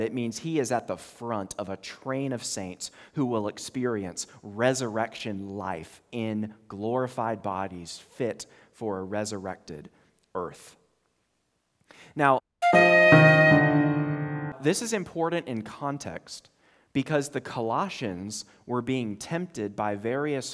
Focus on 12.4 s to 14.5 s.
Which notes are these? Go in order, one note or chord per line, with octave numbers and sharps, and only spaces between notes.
F5
F3 D#5
D#3
D3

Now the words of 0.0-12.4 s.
it means he is at the front of a train of saints who will experience resurrection life in glorified bodies fit for a resurrected earth. Now,